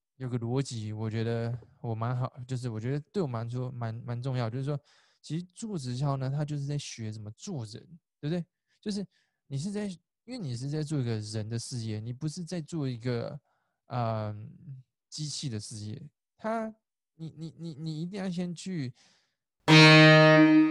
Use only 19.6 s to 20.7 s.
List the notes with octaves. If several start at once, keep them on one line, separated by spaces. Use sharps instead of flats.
D#3 D#4